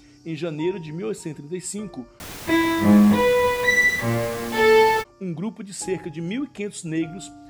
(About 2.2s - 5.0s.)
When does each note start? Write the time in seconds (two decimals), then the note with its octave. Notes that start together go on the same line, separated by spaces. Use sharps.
2.48 E4
2.81 G#2
3.15 B4
3.65 B6
4.04 A#2
4.56 A4